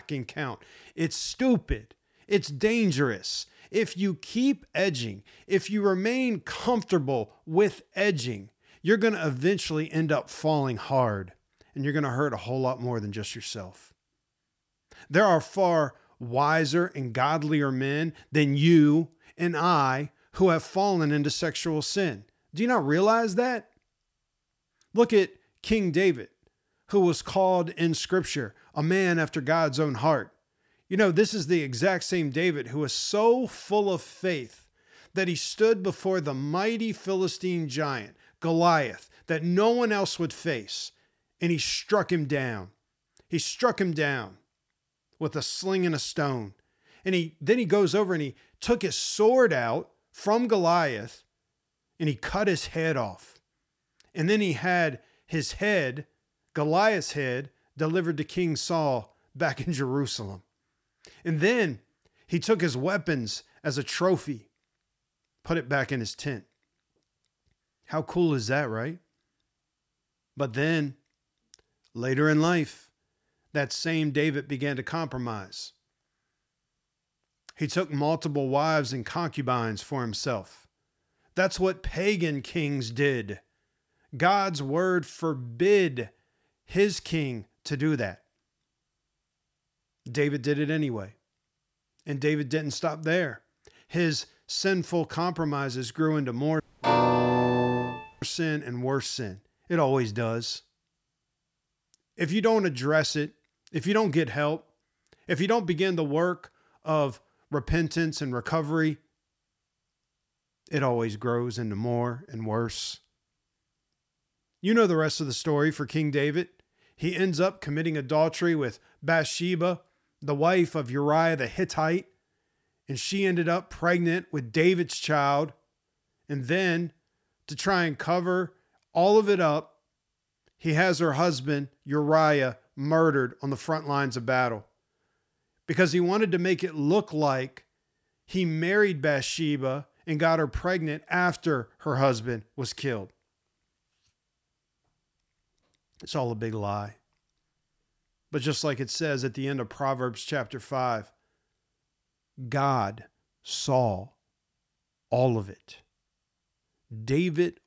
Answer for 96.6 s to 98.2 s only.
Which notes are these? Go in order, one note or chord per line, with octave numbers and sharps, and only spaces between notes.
F2 B2 D#3 A#3 D4 A5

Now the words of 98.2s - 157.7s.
sin and worse sin. It always does. If you don't address it, if you don't get help, if you don't begin the work of repentance and recovery, it always grows into more and worse. You know the rest of the story for King David. He ends up committing adultery with Bathsheba, the wife of Uriah the Hittite, and she ended up pregnant with David's child. And then, to try and cover all of it up, he has her husband, Uriah, murdered on the front lines of battle because he wanted to make it look like he married Bathsheba and got her pregnant after her husband was killed. It's all a big lie. But just like it says at the end of Proverbs chapter 5, God saw all of it. David